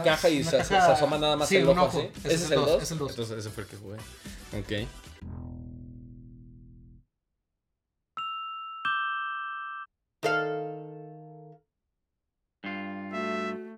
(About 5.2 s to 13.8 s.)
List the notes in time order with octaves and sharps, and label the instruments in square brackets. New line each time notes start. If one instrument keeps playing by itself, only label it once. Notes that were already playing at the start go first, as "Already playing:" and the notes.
[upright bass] E1 A1
[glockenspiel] E6 F7
D6 E6 G6 E7 G7
[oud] D#3 A4 F5
[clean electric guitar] G2 F4
[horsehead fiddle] A3 [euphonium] F#4 [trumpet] E5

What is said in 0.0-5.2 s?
caja y Una se, caja- se asoma nada más sí, el un ojo, ojo. así. Ese Ese es el el dos, 2. es el dos. Entonces ese fue el que jugué. Ok.